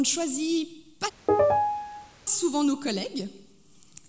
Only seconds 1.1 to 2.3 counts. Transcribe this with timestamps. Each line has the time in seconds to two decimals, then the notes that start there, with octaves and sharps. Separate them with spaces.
1.28 G#4
1.39 D5
1.50 G#5